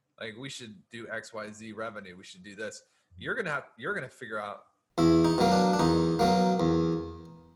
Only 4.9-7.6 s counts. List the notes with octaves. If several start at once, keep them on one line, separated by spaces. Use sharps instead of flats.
E2 E4
D#4
B2 F#3 A#3
D4
D4
E2 D#4
B2 F#3 A#3
E2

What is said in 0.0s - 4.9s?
Like we should do X, Y, Z revenue. We should do this. You're gonna have you're gonna figure out